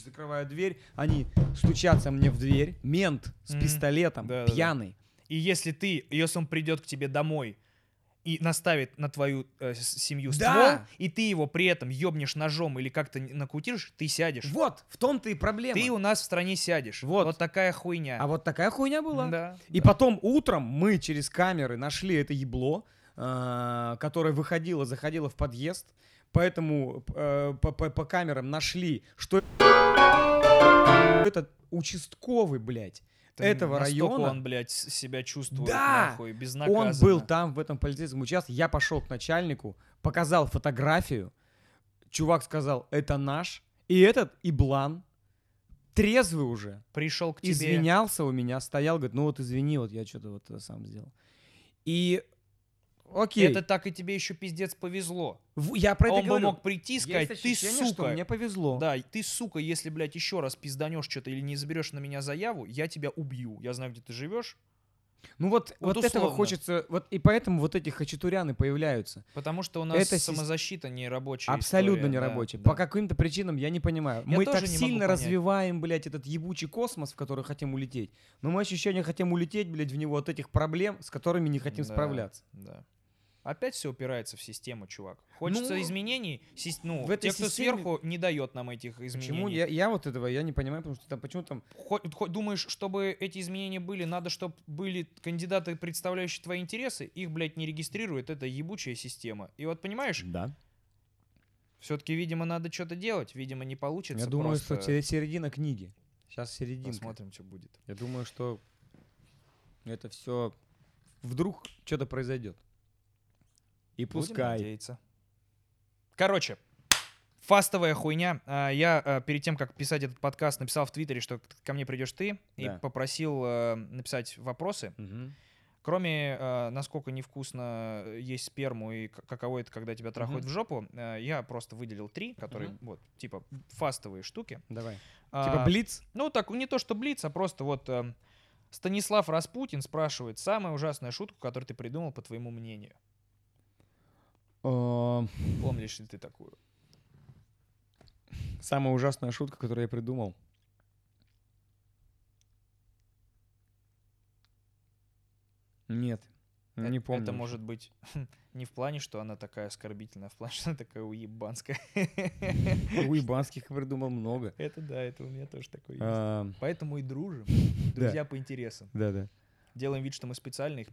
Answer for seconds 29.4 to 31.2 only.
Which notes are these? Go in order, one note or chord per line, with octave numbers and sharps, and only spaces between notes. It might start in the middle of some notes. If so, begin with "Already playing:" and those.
A#3 G4 G#4 B4 C#5
F#4 C#5 G5 G#5
D4
A4 D5 A5
D4 F4 C5
D3 E3 E4 F4 A4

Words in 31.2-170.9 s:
это участковый, блядь, этого района. он, блядь, себя чувствует Да! нахуй, Он безнаказанно. был там, в этом полицейском участке. Я пошел к начальнику, показал фотографию. Чувак сказал, это наш. И этот Иблан, трезвый уже, Пришел к тебе. извинялся у меня, стоял, говорит, ну вот извини, вот я что-то вот сам сделал. И окей, Это так и тебе еще пиздец повезло. В- я про это он бы говорю. мог прийти и Есть сказать, ты ощущение, что сука. мне повезло. Да, и ты, сука, если, блядь, еще раз пизданешь что-то или не заберешь на меня заяву, я тебя убью. Я знаю, где ты живешь. Ну вот, Вот вот, этого хочется, вот и поэтому вот эти хачатуряны появляются. Потому что у нас Это самозащита не рабочая. Абсолютно история, не да, рабочий. да. По каким-то причинам я не понимаю. Я мы тоже так сильно развиваем, блядь, этот ебучий космос, в который хотим улететь. Но мы ощущение хотим улететь, блядь, в него от этих проблем, с которыми не хотим Да, справляться. Да. Опять все упирается в систему, чувак. Хочется Ну, изменений, сис- ну, в этой те, кто системе- сверху, не дает нам этих изменений. Почему я, я вот этого я не понимаю, потому что там почему там Хо- хо- думаешь, чтобы эти изменения были, надо, чтобы были кандидаты, представляющие твои интересы, их, блядь, не регистрирует, это ебучая система. И вот понимаешь, да. все-таки, видимо, надо что-то делать, видимо, не получится. Я думаю, просто. что се- середина книги. Сейчас серединка. Посмотрим, что будет. Я думаю, что это все вдруг что-то произойдет. И Будем пускай. надеяться. Короче, фастовая хуйня. А, Я а, перед тем, как писать этот подкаст, написал в Твиттере, что ко мне придешь ты, и Да. попросил э, написать вопросы. Мгм. Кроме, э, насколько невкусно есть сперму и каково это, когда тебя трахают Мгм. в жопу, э, я просто выделил три, которые, Мгм. вот, типа, фастовые штуки. Давай. А, Типа блиц? Ну, так, не то, что блиц, а просто вот э, Станислав Распутин спрашивает, самая ужасная шутка, которую ты придумал, по твоему мнению. Э, Помнишь ли ты такую? Самая ужасная шутка, которую я придумал. Нет. Не Э- помню. Это может быть не в плане, что она такая оскорбительная, а в плане, что она такая уебанская. У ибанских придумал много. Это да, это у меня тоже такое есть. А, Поэтому и дружим. Друзья по интересам. Да-да. Делаем вид, что мы специально их